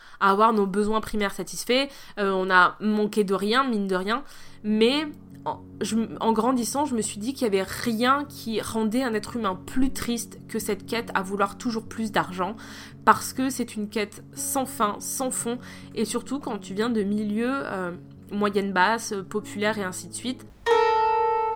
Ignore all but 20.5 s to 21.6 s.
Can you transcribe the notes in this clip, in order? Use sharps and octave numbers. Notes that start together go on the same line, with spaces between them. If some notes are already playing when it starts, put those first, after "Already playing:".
A4 A#4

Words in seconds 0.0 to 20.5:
avoir nos besoins primaires satisfaits. Euh, on a manqué de rien, mine de rien. Mais en, grandissant, je me suis dit qu'il n'y avait rien qui rendait un être humain plus triste que cette quête à vouloir toujours plus d'argent. Parce que c'est une quête sans fin, sans fond. Et surtout quand tu viens de milieux... Euh, moyenne basse, populaire et ainsi de suite.